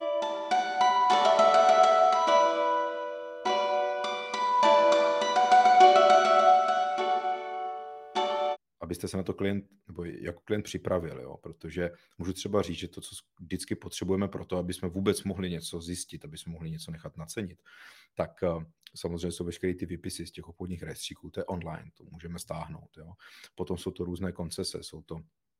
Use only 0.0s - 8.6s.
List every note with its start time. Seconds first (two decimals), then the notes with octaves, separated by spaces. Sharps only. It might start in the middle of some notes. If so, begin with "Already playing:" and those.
Already playing: E4 D5
0.22 A5
0.51 F#5
0.81 B5
1.10 F#4 A4 D5 A5
1.25 E5
1.39 E5
1.54 F#5
1.69 E5
1.83 E5
2.12 B5
2.27 E4 B4 D5 B5
3.45 F#4 B4 D5 B5
4.04 D6
4.34 B5
4.63 E4 B4 D5 A5
4.92 D6
5.21 B5
5.36 F#5
5.52 F#5
5.65 F#5
5.80 F#4 D5 F#5
5.96 E5
6.10 F#5
6.25 E5
6.39 F#5
6.68 F#5
6.98 F#4 A4 D5
8.15 F#4 A4 D5 A5